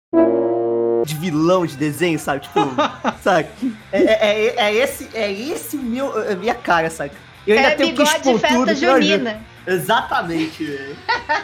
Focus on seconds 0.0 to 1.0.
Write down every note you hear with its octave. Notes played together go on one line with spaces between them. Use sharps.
A#2 A#3 C#4 E4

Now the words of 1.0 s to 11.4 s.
de vilão de desenho, sabe? Tipo, sabe? É, é, é, é esse, é esse o meu, a minha cara, sabe? Eu ainda É tenho que bigode festa que ajuda. junina. Exatamente, velho.